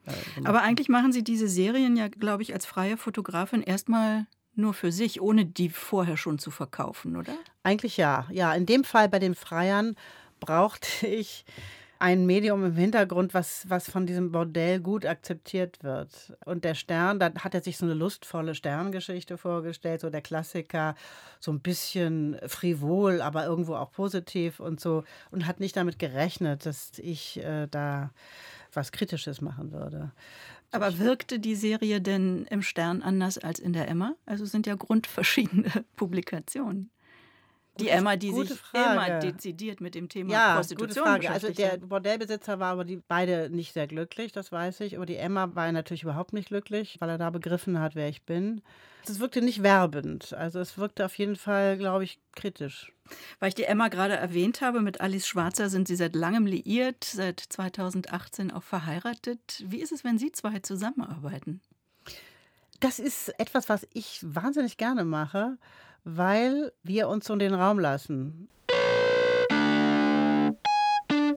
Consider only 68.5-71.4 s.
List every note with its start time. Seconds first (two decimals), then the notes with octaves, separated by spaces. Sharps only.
68.70 B4 C#5
69.51 A3 D4
70.66 G#5
71.11 D4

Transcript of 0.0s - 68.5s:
Äh, Aber eigentlich machen Sie diese Serien ja, glaube ich, als freie Fotografin erstmal nur für sich, ohne die vorher schon zu verkaufen, oder? Eigentlich ja. Ja, in dem Fall bei den Freiern brauchte ich ein Medium im Hintergrund, was, was von diesem Bordell gut akzeptiert wird. Und der Stern, da hat er sich so eine lustvolle Sterngeschichte vorgestellt, so der Klassiker, so ein bisschen frivol, aber irgendwo auch positiv und so. Und hat nicht damit gerechnet, dass ich äh, da was Kritisches machen würde. Aber wirkte die Serie denn im Stern anders als in der Emma? Also sind ja grundverschiedene Publikationen. Die Emma, die sich Frage. immer dezidiert mit dem Thema ja, Prostitution gute Frage. Also der Bordellbesitzer war aber die beide nicht sehr glücklich, das weiß ich. Aber die Emma war natürlich überhaupt nicht glücklich, weil er da begriffen hat, wer ich bin. Es wirkte nicht werbend. Also es wirkte auf jeden Fall, glaube ich, kritisch. Weil ich die Emma gerade erwähnt habe, mit Alice Schwarzer sind Sie seit langem liiert, seit 2018 auch verheiratet. Wie ist es, wenn Sie zwei zusammenarbeiten? Das ist etwas, was ich wahnsinnig gerne mache weil wir uns so in den Raum lassen.